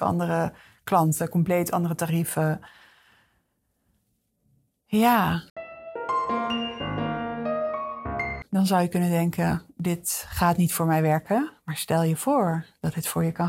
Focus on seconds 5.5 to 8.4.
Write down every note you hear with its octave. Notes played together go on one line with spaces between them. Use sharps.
E5
A#4
C6
A#3
F7
G#1
A#3
D#5
C#6
C#2
C7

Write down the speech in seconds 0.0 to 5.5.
andere klanten, compleet andere tarieven. Ja,